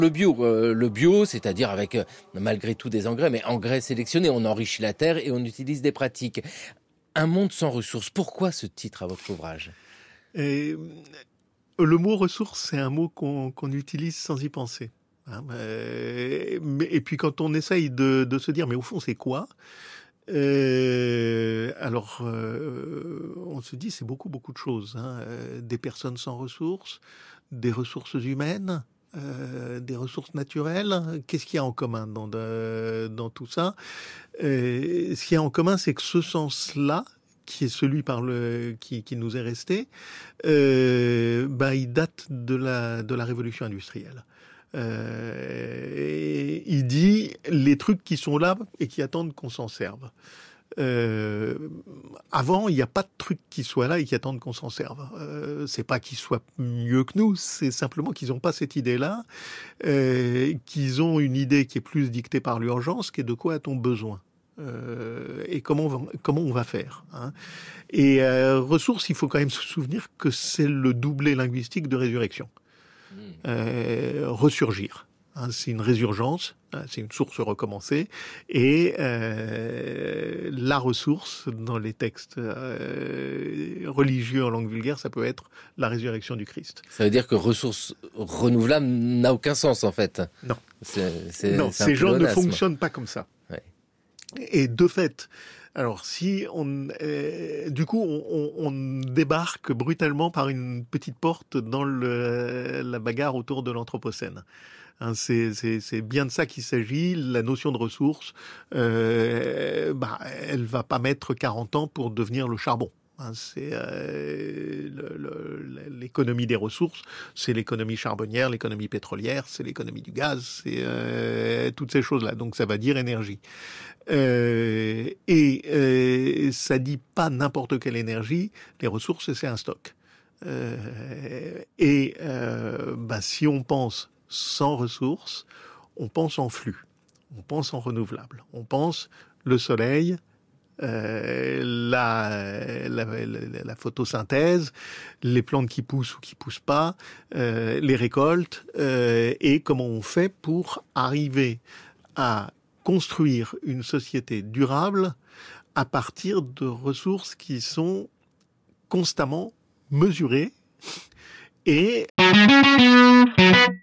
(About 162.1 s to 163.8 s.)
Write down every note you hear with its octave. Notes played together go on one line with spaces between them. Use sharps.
F#3
G#3
C#4
C#4
B3
F#3
B3